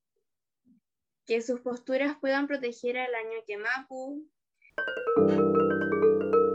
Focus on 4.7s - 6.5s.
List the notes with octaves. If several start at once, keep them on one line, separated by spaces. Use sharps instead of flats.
C#5
C5
B4
A#4
G2 E3 G3 A4
A#4
A#4
B4
C#5
C#5
G#4
A4
B4
A#4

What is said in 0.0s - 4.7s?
que sus posturas puedan proteger al año Mapu,